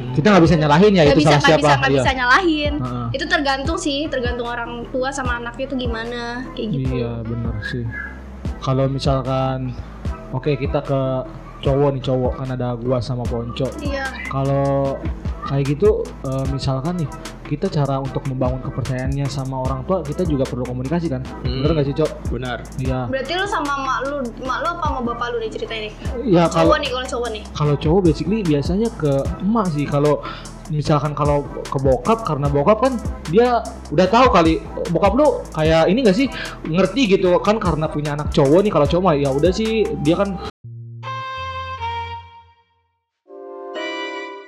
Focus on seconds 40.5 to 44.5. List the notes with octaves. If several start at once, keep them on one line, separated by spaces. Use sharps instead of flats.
A#2
C5
F2
F2 A#4
D4 F4 G4 C5
E4 D#5 B5 D6 F#6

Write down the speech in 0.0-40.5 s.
Kita nggak bisa nyalahin ya nggak itu bisa salah nggak siapa? bisa nggak Iya. bisa nyalahin Heeh. itu tergantung sih tergantung orang tua sama anaknya itu gimana kayak gitu Iya bener sih. Kalau misalkan oke kita ke cowok nih cowok kan ada gua sama Ponco. iya Kalau kayak gitu eh, misalkan nih kita cara untuk membangun kepercayaannya sama orang tua kita juga perlu komunikasi kan? Hmm. Bener nggak sih cok? benar Iya. berarti lu sama mak lu mak lu apa sama bapak lu nih ceritain nih Iya kalau cowok nih kalau cowok nih kalau cowok basically biasanya ke emak sih kalau misalkan kalau ke bokap karena bokap kan dia udah tahu kali bokap lu kayak ini gak sih ngerti gitu kan karena punya anak cowok nih kalau cowok ya udah sih dia kan